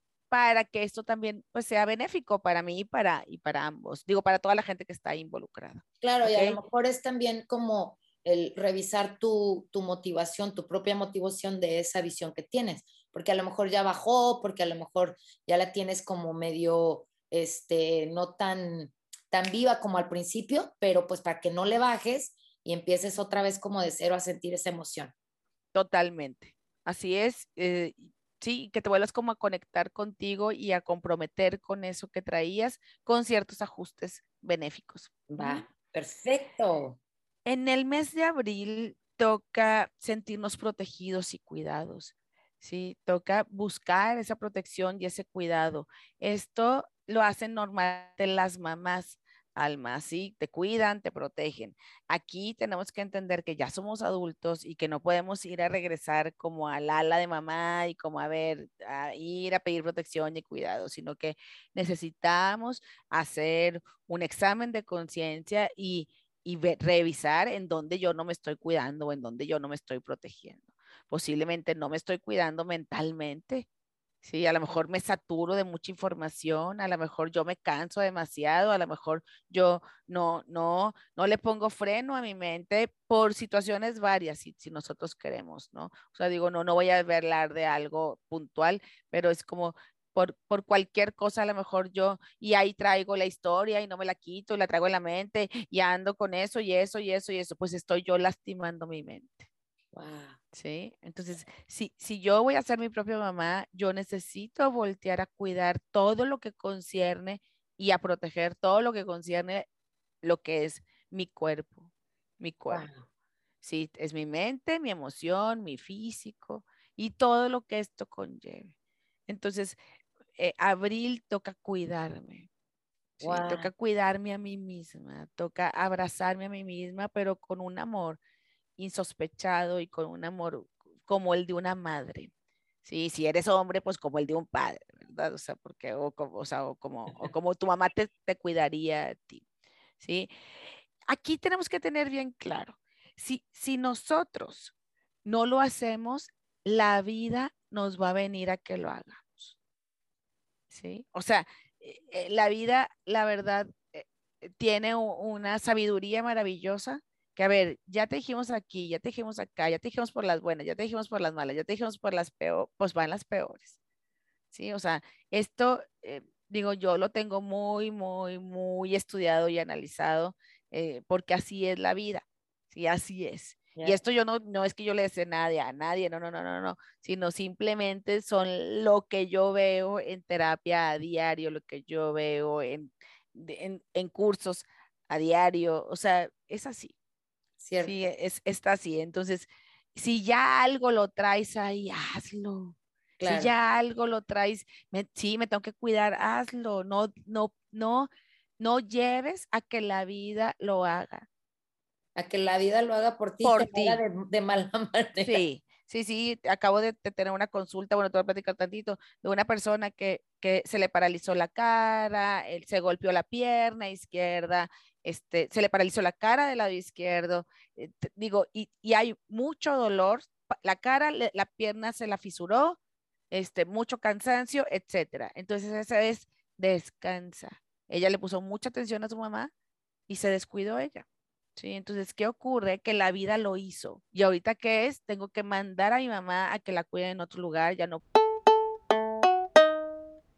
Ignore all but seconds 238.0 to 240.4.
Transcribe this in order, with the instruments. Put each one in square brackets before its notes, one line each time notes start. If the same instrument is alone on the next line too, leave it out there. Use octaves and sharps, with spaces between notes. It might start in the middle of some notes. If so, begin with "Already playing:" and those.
[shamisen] A4
A4
A3
F#4
D#4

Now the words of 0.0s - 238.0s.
para que esto también pues, sea benéfico para mí y para, y para ambos, digo, para toda la gente que está involucrada. Claro, y a lo mejor es también como el revisar tu, tu, motivación, tu propia motivación de esa visión que tienes, porque a lo mejor ya bajó, porque a lo mejor ya la tienes como medio, este, no tan, tan viva como al principio, pero pues para que no le bajes y empieces otra vez como de cero a sentir esa emoción. Totalmente. Así es. Eh, sí, que te vuelvas como a conectar contigo y a comprometer con eso que traías con ciertos ajustes benéficos. Va, perfecto. En el mes de abril toca sentirnos protegidos y cuidados, ¿sí? Toca buscar esa protección y ese cuidado. Esto lo hacen normalmente las mamás alma, ¿sí? Te cuidan, te protegen. Aquí tenemos que entender que ya somos adultos y que no podemos ir a regresar como al ala de mamá y como a ver, a ir a pedir protección y cuidado, sino que necesitamos hacer un examen de conciencia y, y revisar en dónde yo no me estoy cuidando o en dónde yo no me estoy protegiendo. Posiblemente no me estoy cuidando mentalmente, Sí, a lo mejor me saturo de mucha información, a lo mejor yo me canso demasiado, a lo mejor yo no, no, no le pongo freno a mi mente por situaciones varias, si, si nosotros queremos, ¿no? O sea, digo, no, no voy a hablar de algo puntual, pero es como por, por, cualquier cosa, a lo mejor yo, y ahí traigo la historia y no me la quito la traigo en la mente y ando con eso y eso y eso y eso, pues estoy yo lastimando mi mente. Sí, entonces, si, si yo voy a ser mi propia mamá, yo necesito voltear a cuidar todo lo que concierne y a proteger todo lo que concierne lo que es mi cuerpo, mi cuerpo. Sí, es mi mente, mi emoción, mi físico y todo lo que esto conlleve. Entonces, eh, abril toca cuidarme. Sí, toca cuidarme a mí misma, toca abrazarme a mí misma, pero con un amor insospechado y con un amor como el de una madre. Sí, si eres hombre, pues como el de un padre, ¿verdad? O sea, porque, o como, o sea, o como, o como tu mamá te, te cuidaría a ti, ¿sí? Aquí tenemos que tener bien claro, si, si nosotros no lo hacemos, la vida nos va a venir a que lo hagamos, ¿sí? O sea, eh, eh, la vida, la verdad, eh, tiene una sabiduría maravillosa que a ver, ya te dijimos aquí, ya te dijimos acá, ya te dijimos por las buenas, ya te dijimos por las malas, ya te dijimos por las peores, pues van las peores. Sí, o sea, esto, eh, digo, yo lo tengo muy, muy, muy estudiado y analizado, eh, porque así es la vida, sí, así es. Y esto yo no, no es que yo le desee nadie a nadie, no, no, no, no, no, sino simplemente son lo que yo veo en terapia a diario, lo que yo veo en, en, en cursos a diario, o sea, es así. Sí, es, está así. Entonces, si ya algo lo traes ahí, hazlo. Si ya algo lo traes, sí, me tengo que cuidar, hazlo. No, no, no, no lleves a que la vida lo haga. A que la vida lo haga por ti, por ti. De, de, mala manera. Sí, sí, sí. Acabo de, tener una consulta, bueno, te voy a platicar tantito, de una persona que, que se le paralizó la cara, él se golpeó la pierna izquierda, este, se le paralizó la cara del lado izquierdo, eh, digo, y, hay mucho dolor, la cara, la pierna se la fisuró, este, mucho cansancio, etcétera. Entonces esa es descansa. Ella le puso mucha atención a su mamá y se descuidó ella. ¿sí? Entonces, ¿qué ocurre? Que la vida lo hizo. Y ahorita, ¿qué es? Tengo que mandar a mi mamá a que la cuide en otro lugar, ya no